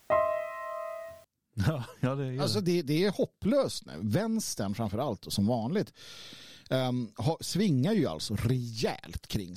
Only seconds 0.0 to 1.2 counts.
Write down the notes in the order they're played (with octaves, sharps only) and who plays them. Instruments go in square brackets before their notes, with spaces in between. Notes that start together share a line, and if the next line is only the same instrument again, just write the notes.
[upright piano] D#5 E5 C6 E6